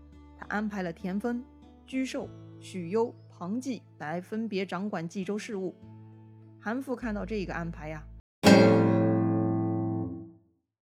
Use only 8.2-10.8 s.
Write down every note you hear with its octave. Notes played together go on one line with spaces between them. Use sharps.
F2 A2 G3 C#4 F#4 C5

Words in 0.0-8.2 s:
他安排了田丰。居寿、许攸、庞纪来分别掌管冀州事务。韩馥看到这个安排呀，